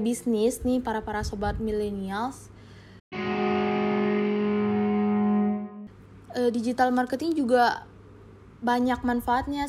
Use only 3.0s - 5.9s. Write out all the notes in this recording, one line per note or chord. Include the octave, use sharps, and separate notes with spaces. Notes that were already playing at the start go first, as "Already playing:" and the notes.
G#3 F#4